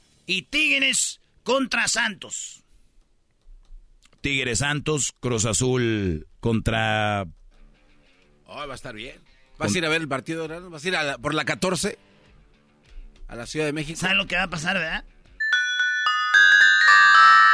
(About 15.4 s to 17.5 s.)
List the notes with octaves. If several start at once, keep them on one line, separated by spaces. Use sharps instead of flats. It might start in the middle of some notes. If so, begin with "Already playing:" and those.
Already playing: A6
F#6
F#6
D#6
G6 G#6
G#6
G6 A6
A#6
D6 A6
E6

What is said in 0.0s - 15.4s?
y Tigres contra Santos. Tigres Santos, Cruz Azul contra... Oh, va a estar bien. ¿Vas a ir a ver el partido, Erasno? ¿Vas a ir a la- por la 14? A la Ciudad de México. ¿Sabes lo que va a pasar, verdad?